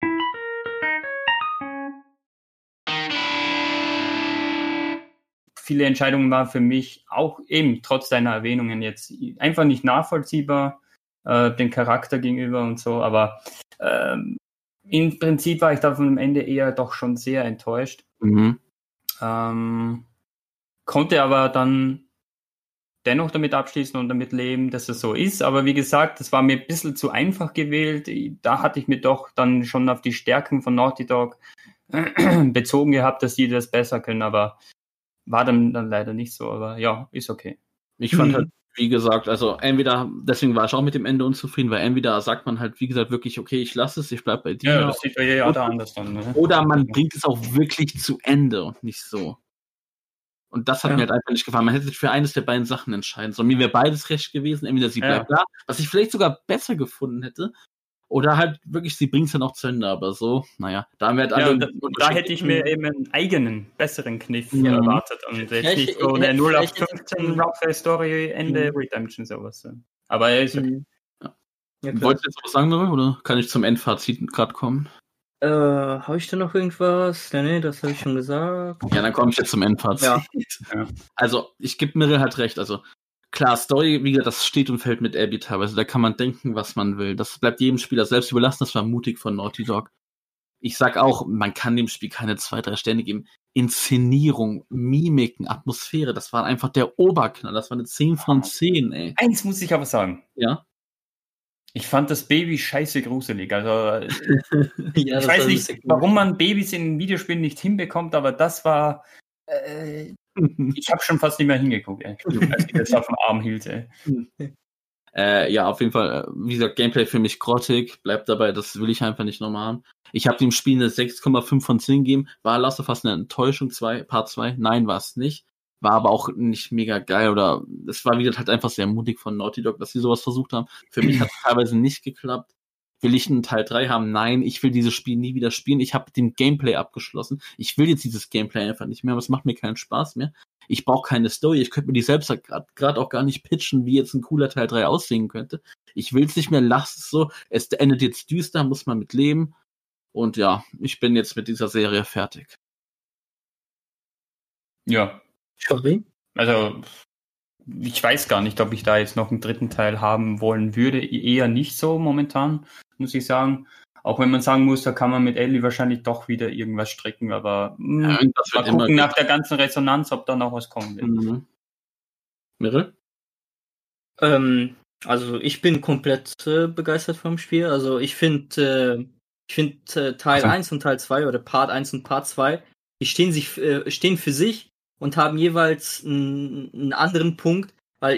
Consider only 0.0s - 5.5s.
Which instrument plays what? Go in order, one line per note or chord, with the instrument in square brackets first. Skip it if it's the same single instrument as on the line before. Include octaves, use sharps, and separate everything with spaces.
[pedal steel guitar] E4
B5
A#4
A#4
D#4
C#5
A#5
D#6
C#4
[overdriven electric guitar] D#3
D4 E4